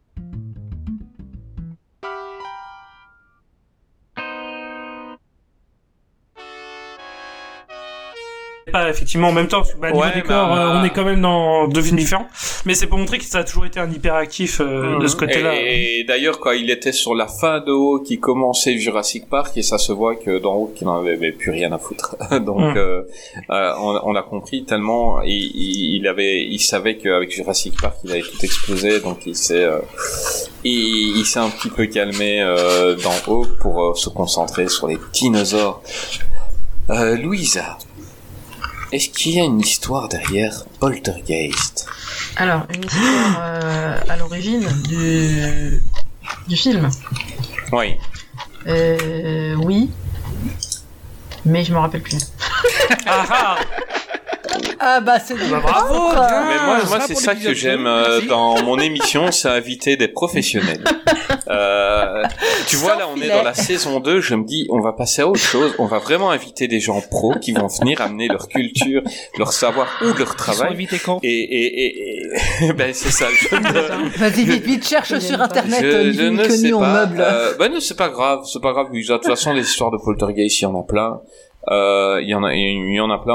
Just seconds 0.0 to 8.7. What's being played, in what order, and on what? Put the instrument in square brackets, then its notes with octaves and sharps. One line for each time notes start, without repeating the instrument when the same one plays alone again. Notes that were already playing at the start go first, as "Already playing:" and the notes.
[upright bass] F3
A2
G#2
D#2
A3
B3
C2
A1
E3
[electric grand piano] G4 E5 F#5 B5 D6 F6
G5 A#5 B5
[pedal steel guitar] B3 D#4 C5
[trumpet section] D4 F#4 A4
C4 D#4 E4 F#4 C#5 G#5
C#4 F#4 D#5
A#4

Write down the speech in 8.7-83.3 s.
pas effectivement en même temps, parce que, bah, niveau Ouais, décor, bah, euh, on est quand même dans deux films différents, mais c'est pour montrer que ça a toujours été un hyperactif, euh, de ce côté-là. Et, et d'ailleurs, quand il était sur la fin de Hawk, il commençait Jurassic Park, et ça se voit que dans Hawk, il n'en avait mais plus rien à foutre. Donc, Mm. euh, euh, on, on l'a compris tellement, il, il, il avait, il savait qu'avec Jurassic Park, il avait tout explosé, donc il s'est, euh, il, il s'est un petit peu calmé euh, dans Hawk pour euh, se concentrer sur les dinosaures. Euh, Louisa, est-ce qu'il y a une histoire derrière Poltergeist? Alors, une histoire euh, à l'origine du, du film. Oui. Euh, oui. Mais je me rappelle plus. Ah, ah, Ah bah c'est du Bah, bravo. Mais moi, c'est ça que j'aime euh, dans mon émission, c'est inviter des professionnels. Euh, tu vois, Sans là, on est dans la saison 2, je me dis, on va passer à autre chose, on va vraiment inviter des gens pros qui vont venir amener leur culture, leur savoir ou leur Ils sont travail. invités quand Et, et, et, et- ben, c'est ça. Je, ne- Vas-y vite vite cherche sur internet je, euh, je une ne sais en pas. meuble. Euh, ben non, c'est pas grave, c'est pas grave. De toute façon, les histoires de poltergeist, il y en a plein. Euh, Il y en a, il y en a plein.